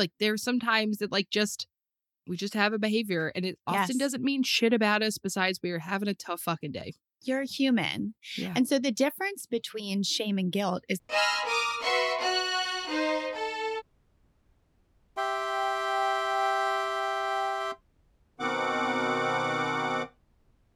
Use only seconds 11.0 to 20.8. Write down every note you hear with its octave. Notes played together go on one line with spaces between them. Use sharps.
D#5 G#5 B5 C6 E6 F6
A#4 D6 D#6 F6
F#4 B4 E5 C6 C#6
F#4 F#6
D#4 C5
A4
G4 E5 G5 C6
B2 D#3 C4 F#5 D6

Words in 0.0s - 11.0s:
like there's sometimes that like just we just have a behavior and it often Yes. doesn't mean shit about us besides we're having a tough fucking day You're human. Yeah. And so the difference between shame and guilt is